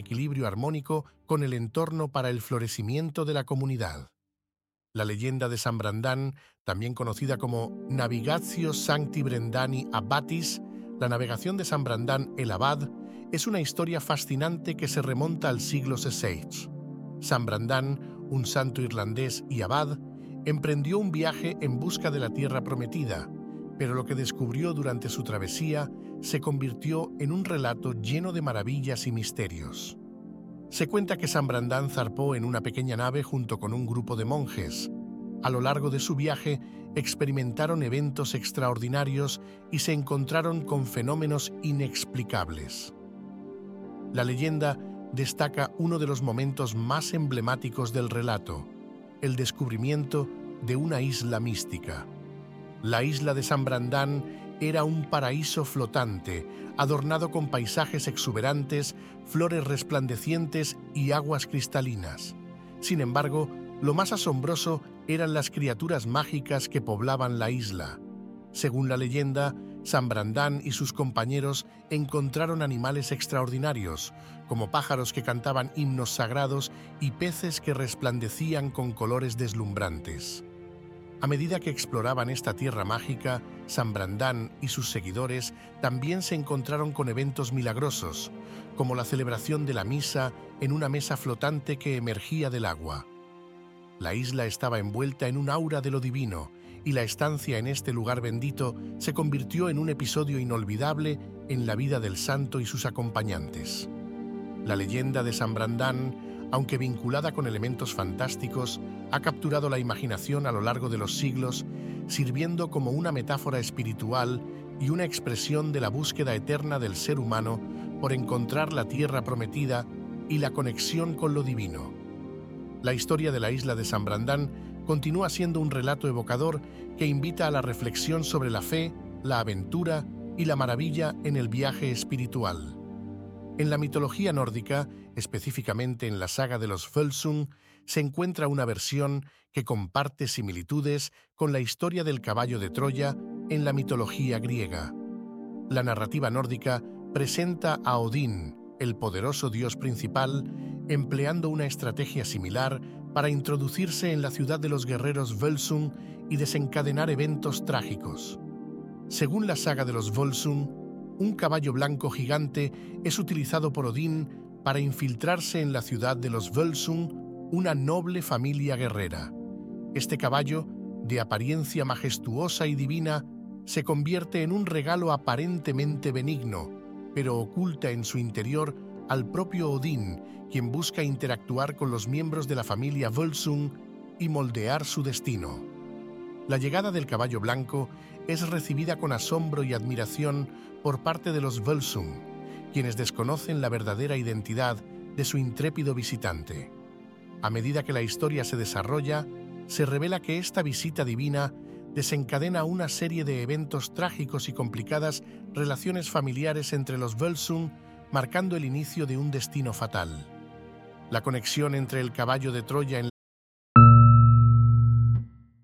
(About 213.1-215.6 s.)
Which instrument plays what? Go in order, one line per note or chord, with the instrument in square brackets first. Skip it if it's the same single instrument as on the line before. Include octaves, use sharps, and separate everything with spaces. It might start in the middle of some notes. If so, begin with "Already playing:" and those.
[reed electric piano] C#2 A#2 E6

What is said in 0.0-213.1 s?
equilibrio armónico con el entorno para el florecimiento de la comunidad. La leyenda de San Brandán, también conocida como Navigatio Sancti Brendani Abbatis, la navegación de San Brandán el Abad, es una historia fascinante que se remonta al siglo XVI. San Brandán, un santo irlandés y abad, emprendió un viaje en busca de la tierra prometida, pero lo que descubrió durante su travesía se convirtió en un relato lleno de maravillas y misterios. Se cuenta que San Brandán zarpó en una pequeña nave junto con un grupo de monjes. A lo largo de su viaje experimentaron eventos extraordinarios y se encontraron con fenómenos inexplicables. La leyenda destaca uno de los momentos más emblemáticos del relato, el descubrimiento de una isla mística. La isla de San Brandán era un paraíso flotante, adornado con paisajes exuberantes, flores resplandecientes y aguas cristalinas. Sin embargo, lo más asombroso eran las criaturas mágicas que poblaban la isla. Según la leyenda, San Brandán y sus compañeros encontraron animales extraordinarios, como pájaros que cantaban himnos sagrados y peces que resplandecían con colores deslumbrantes. A medida que exploraban esta tierra mágica, San Brandán y sus seguidores también se encontraron con eventos milagrosos, como la celebración de la misa en una mesa flotante que emergía del agua. La isla estaba envuelta en un aura de lo divino, y la estancia en este lugar bendito se convirtió en un episodio inolvidable en la vida del santo y sus acompañantes. La leyenda de San Brandán, aunque vinculada con elementos fantásticos, ha capturado la imaginación a lo largo de los siglos, sirviendo como una metáfora espiritual y una expresión de la búsqueda eterna del ser humano por encontrar la tierra prometida y la conexión con lo divino. La historia de la isla de San Brandán continúa siendo un relato evocador que invita a la reflexión sobre la fe, la aventura y la maravilla en el viaje espiritual. En la mitología nórdica, específicamente en la saga de los Völsung, se encuentra una versión que comparte similitudes con la historia del caballo de Troya en la mitología griega. La narrativa nórdica presenta a Odín, el poderoso dios principal, empleando una estrategia similar para introducirse en la ciudad de los guerreros Völsung y desencadenar eventos trágicos. Según la saga de los Volsung, un caballo blanco gigante es utilizado por Odín para infiltrarse en la ciudad de los Völsung, una noble familia guerrera. Este caballo, de apariencia majestuosa y divina, se convierte en un regalo aparentemente benigno, pero oculta en su interior al propio Odín, quien busca interactuar con los miembros de la familia Volsung y moldear su destino. La llegada del caballo blanco es recibida con asombro y admiración por parte de los Volsung, quienes desconocen la verdadera identidad de su intrépido visitante. A medida que la historia se desarrolla, se revela que esta visita divina desencadena una serie de eventos trágicos y complicadas relaciones familiares entre los Volsung marcando el inicio de un destino fatal. La conexión entre el caballo de Troya en